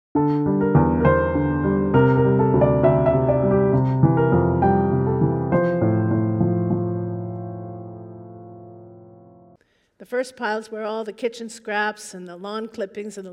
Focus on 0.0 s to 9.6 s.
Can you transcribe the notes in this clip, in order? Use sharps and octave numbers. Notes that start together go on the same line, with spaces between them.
D3 A4
G3
A#4
E2
A#4
E2 C5
D3
G3
C3 A#4
A#4
G3
A4
D2
D5
D2 E5
E5
C3
D5
G3
G4
C3
E3
A#4
F2
G3 G5
C3
A4
E3
F3 C5
A2
A2
F3
F3